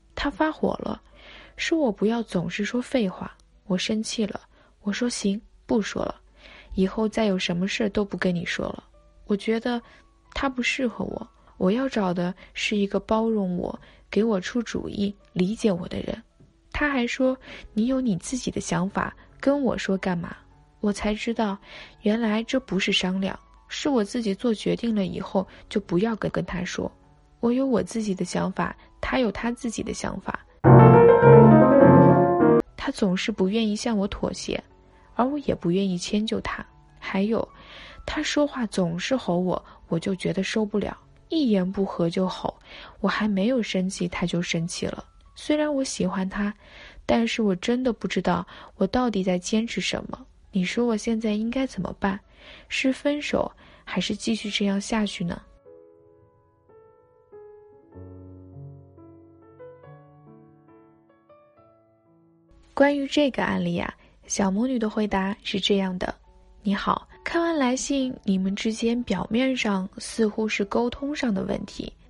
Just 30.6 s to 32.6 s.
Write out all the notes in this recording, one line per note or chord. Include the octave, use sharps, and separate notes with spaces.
C2 A#2 F3 A#3 F#4
A4
A#4
C5
C#2 C#3 A3 A#4
A4
F4
D#4
C4
C#4
F#2 C#3 F3 A#3 C4
C#4
F4
D#3 A#3